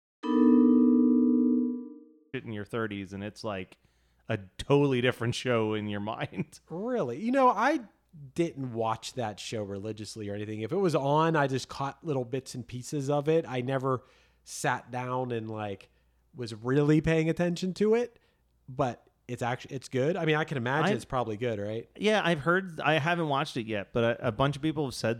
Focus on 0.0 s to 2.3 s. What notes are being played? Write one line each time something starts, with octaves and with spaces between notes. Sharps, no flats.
B3 D4 D#4 A4 A#4